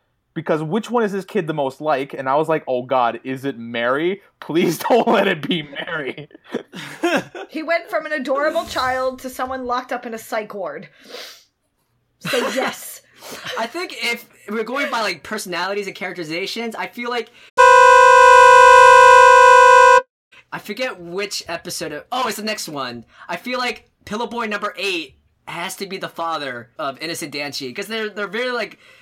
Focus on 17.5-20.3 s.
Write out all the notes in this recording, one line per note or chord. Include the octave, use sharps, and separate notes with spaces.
B4 C5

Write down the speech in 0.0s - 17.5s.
Because which one is this kid the most like? And I was like, oh god, is it Mary? Please don't let it be Mary. He went from an adorable child to someone locked up in a psych ward. So yes. I think if we're going by like personalities and characterizations, I feel like